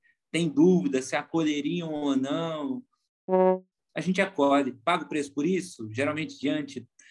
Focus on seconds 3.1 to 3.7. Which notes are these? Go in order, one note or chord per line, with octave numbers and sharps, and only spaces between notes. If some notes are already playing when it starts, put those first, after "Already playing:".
F#3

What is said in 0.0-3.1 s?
têm dúvida se acolheriam ou não,